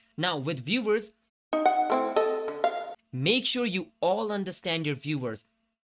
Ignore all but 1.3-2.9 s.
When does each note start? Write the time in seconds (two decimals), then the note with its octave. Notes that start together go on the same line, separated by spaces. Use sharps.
1.53 D#4
1.65 F#5
1.90 A3 C4 E4
2.16 A4 D#5
2.48 D3
2.64 F5